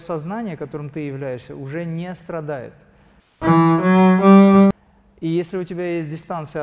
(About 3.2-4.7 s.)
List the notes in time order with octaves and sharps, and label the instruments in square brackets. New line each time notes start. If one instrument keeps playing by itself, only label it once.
[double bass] E3
F#3
G3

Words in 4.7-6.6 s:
И если у тебя есть дистанция